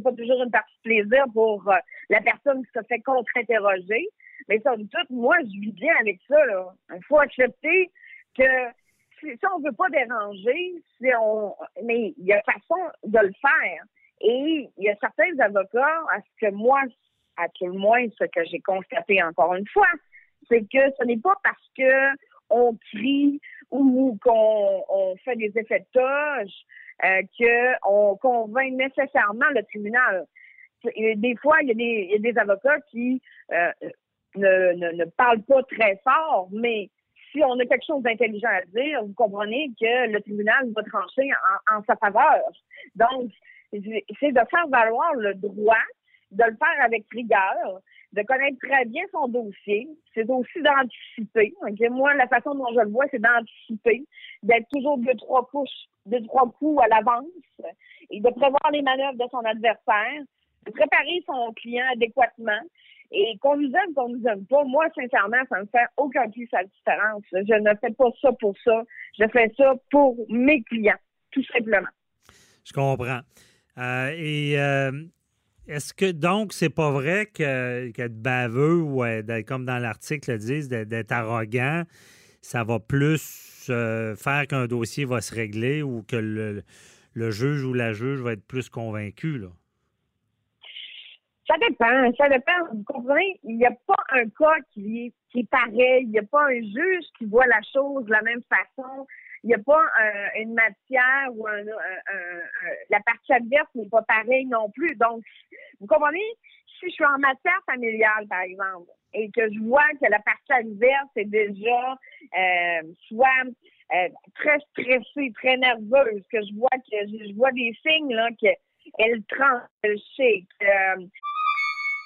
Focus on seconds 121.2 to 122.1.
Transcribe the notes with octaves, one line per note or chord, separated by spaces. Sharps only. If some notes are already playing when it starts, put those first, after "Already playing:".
D6
D#6
D6
C#7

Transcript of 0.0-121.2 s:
pas toujours une partie de plaisir pour euh, la personne qui se fait contre-interroger. Mais ça, toute, moi, je vis bien avec ça. Là. Il faut accepter que si, on veut pas déranger, si on mais il y a façon de le faire. Et il y a certains avocats, à ce que moi, à tout le moins, ce que j'ai constaté encore une fois, c'est que ce n'est pas parce que on crie ou qu'on on fait des effets de toge euh, qu'on convainc nécessairement le tribunal. Des fois, il y a des, y a des avocats qui euh, ne, ne, ne, parlent pas très fort, mais si on a quelque chose d'intelligent à dire, vous comprenez que le tribunal va trancher en, en sa faveur. Donc, c'est de faire valoir le droit, de le faire avec rigueur, de connaître très bien son dossier. C'est aussi d'anticiper. Moi, la façon dont je le vois, c'est d'anticiper, d'être toujours deux, trois couches, deux, trois coups à l'avance et de prévoir les manœuvres de son adversaire, de préparer son client adéquatement. Et qu'on nous aime, qu'on nous aime pas, moi, sincèrement, ça ne fait aucun plus sa différence. Je ne fais pas ça pour ça. Je fais ça pour mes clients, tout simplement. Je comprends. Euh, et euh, est-ce que donc c'est pas vrai que qu'être baveux ou comme dans l'article le disent d'être arrogant, ça va plus euh, faire qu'un dossier va se régler ou que le, juge ou la juge va être plus convaincu là? Ça dépend, ça dépend. Vous comprenez, il n'y a pas un cas qui est, qui est pareil. Il n'y a pas un juge qui voit la chose de la même façon il n'y a pas une matière ou un, la partie adverse n'est pas pareille non plus. Donc, vous comprenez? Si je suis en matière familiale, par exemple, et que je vois que la partie adverse est déjà euh, soit euh, très stressée, très nerveuse, que je vois que je, vois des signes là que elle tranche, elle euh,